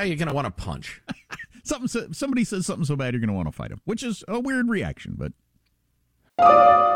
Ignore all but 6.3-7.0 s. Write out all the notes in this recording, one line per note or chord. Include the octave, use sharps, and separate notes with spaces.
D5 F5 D6 D#6